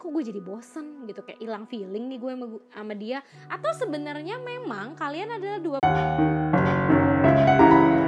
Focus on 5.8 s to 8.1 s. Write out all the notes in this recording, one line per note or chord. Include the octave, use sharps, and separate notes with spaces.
D#2 F#5
D#3
F#1
F#2 D#3
C#2 E5
F#5
C#3 E3 A#5
B5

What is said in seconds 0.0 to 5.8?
kok gue jadi bosen gitu kayak hilang feeling nih gue sama, sama dia. Atau sebenarnya memang kalian adalah dua